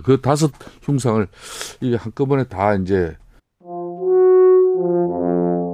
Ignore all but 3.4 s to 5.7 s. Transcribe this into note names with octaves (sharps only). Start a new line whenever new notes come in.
F3
F#4
F3
F2